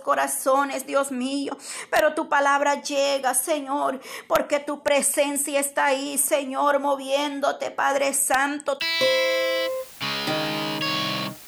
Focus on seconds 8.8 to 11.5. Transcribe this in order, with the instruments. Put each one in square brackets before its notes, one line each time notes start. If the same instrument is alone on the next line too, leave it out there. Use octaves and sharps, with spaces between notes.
[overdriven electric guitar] E4
[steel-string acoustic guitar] C5
[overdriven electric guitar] C#3 G#3
[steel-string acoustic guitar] D#3
[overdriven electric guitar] C2 C#5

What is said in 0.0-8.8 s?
corazones, Dios mío. Pero tu palabra llega, Señor, porque tu presencia está ahí, Señor, moviéndote, Padre Santo.